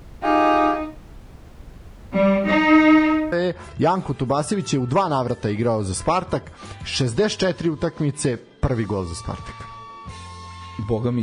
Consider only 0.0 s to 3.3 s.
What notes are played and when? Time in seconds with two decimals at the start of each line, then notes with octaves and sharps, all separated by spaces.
0.23 D#4 F4 G4 G#4 G5
2.15 G3
2.46 D#4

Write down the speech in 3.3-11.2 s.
je Janko Tubasević je u dva navrata igrao za Spartak, 64 utakmice, prvi gol za Spartak. Boga mi